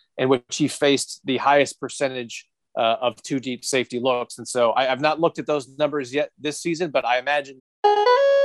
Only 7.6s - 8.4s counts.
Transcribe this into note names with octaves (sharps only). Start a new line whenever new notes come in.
G#4
G#4
B4
C#5